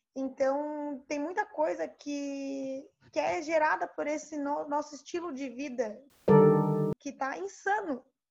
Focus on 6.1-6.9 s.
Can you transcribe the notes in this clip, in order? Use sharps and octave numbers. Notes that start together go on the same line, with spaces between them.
D3 D#3 G3 A4 A#4 D5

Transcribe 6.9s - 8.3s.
que está insano,